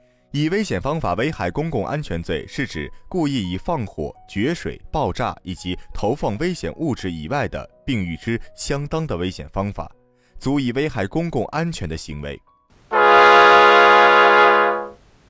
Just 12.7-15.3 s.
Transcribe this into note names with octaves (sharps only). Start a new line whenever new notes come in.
G#3 F4 G#4 B4 C#5 F5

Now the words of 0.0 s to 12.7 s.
以危险方法危害公共安全罪是指故意以放火、决水、爆炸以及投放危险物质以外的，并与之相当的危险方法，足以危害公共安全的行为。